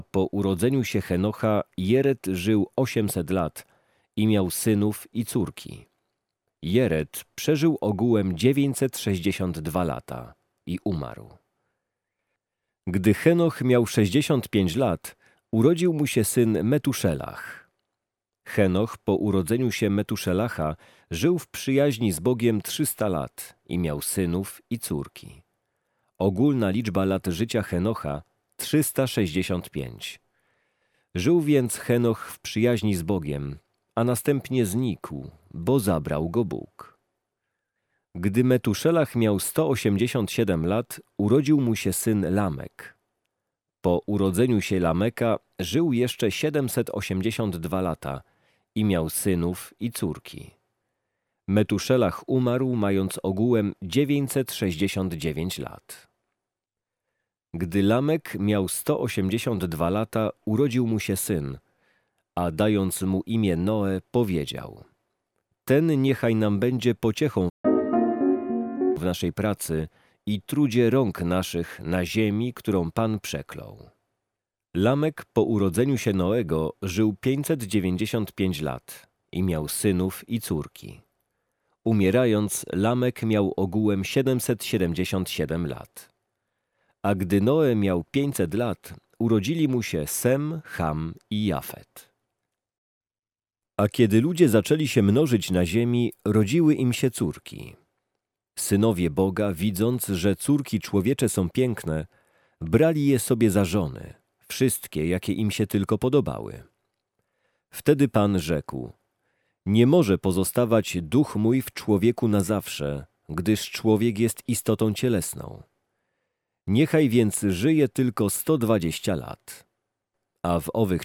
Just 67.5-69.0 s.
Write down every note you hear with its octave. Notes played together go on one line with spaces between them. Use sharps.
A3 C4 D#4 F#4 A4
A#3 F4
C#4 F#4
A#3
C#4 F#4